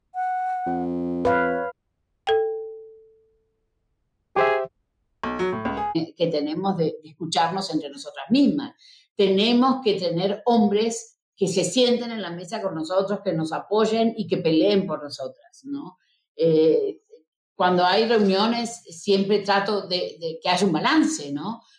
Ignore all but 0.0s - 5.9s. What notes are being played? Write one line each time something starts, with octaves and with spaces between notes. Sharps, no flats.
F#5
F2
B4 C#5 F5
A4 G5
G4 G#4 C5 E5
B1
F#3
A2
C#2
G#4